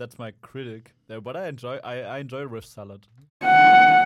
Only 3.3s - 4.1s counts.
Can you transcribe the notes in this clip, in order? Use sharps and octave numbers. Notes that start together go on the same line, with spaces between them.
F#5